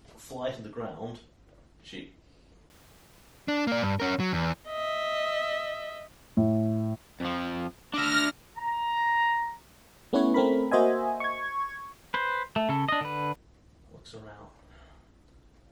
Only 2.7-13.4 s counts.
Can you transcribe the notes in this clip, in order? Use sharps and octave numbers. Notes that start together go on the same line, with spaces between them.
D4
A#3 D5
G2
C#4 A#4
F#3
E2
D#5 E5
A2
F2 F3
D4 E5 F6 A#6
A#5
A3 B3 C#4 E4 B4 C#5
A3 C4 A#4 B5
A#3 F#4 C5 D#5 E5 G#5
C#6 G#6
B4 C5
A3
C#3 A4
D4 D#5
D3 B4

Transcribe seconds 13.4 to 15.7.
looks around.